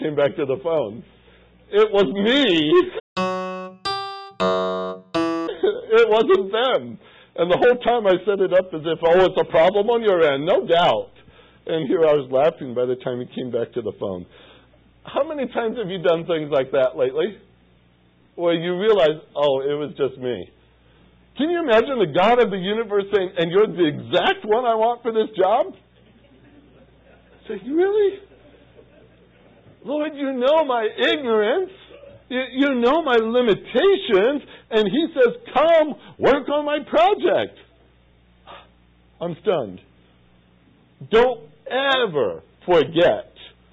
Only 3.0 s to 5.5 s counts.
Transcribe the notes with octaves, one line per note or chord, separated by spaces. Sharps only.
F#3
G4
F#2
E3